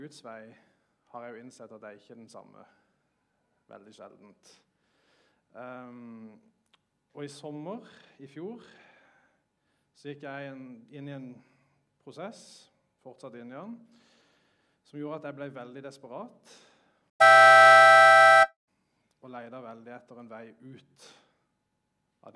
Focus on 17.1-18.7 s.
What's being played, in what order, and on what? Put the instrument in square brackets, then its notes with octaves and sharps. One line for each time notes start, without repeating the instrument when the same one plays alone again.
[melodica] E5 G5